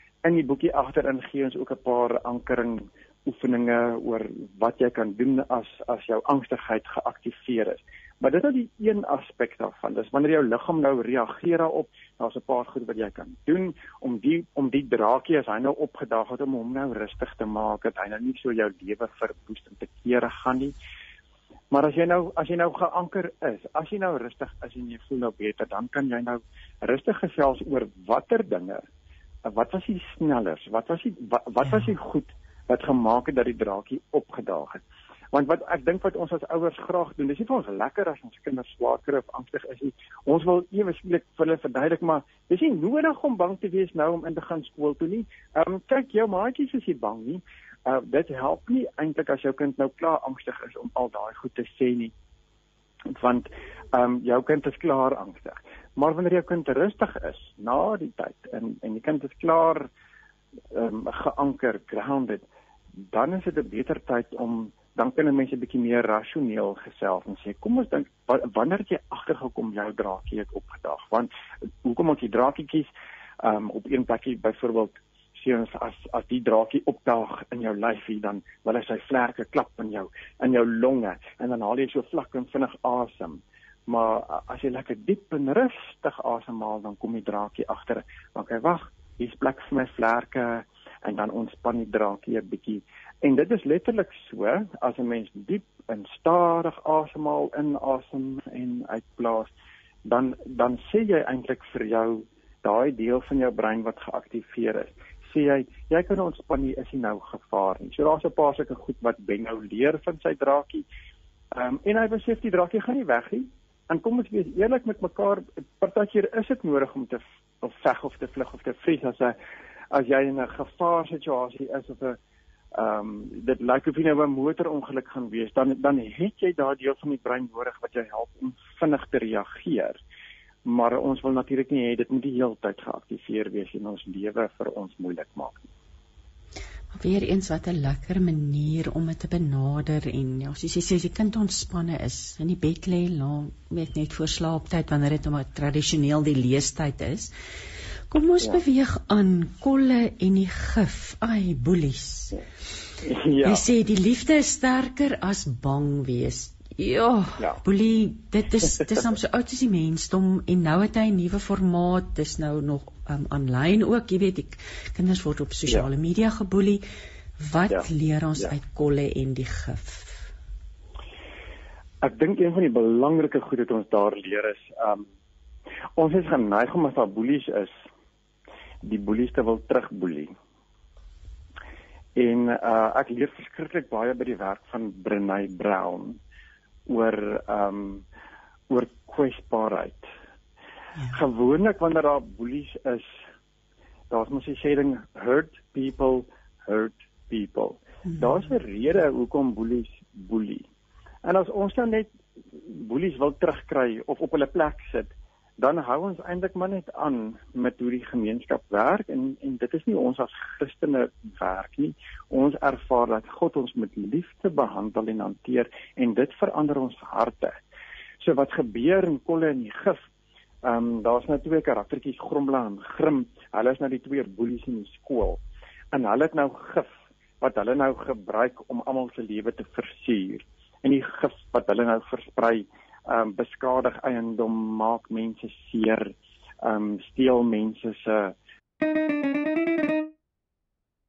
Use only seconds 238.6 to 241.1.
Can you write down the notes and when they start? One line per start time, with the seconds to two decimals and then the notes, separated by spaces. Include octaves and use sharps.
238.82 D#4
238.95 D#4
239.09 D4
239.23 C#4
239.34 D4
239.46 D#4
239.56 E4
239.67 E4
239.78 D#4
239.83 D4
239.89 D#4